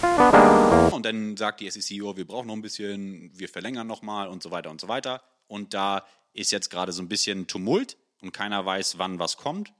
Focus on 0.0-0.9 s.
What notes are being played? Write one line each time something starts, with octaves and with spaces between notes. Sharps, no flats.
F4
B3 D4
D#3 G3 G#3 A#3 B3 D4
E2 A#3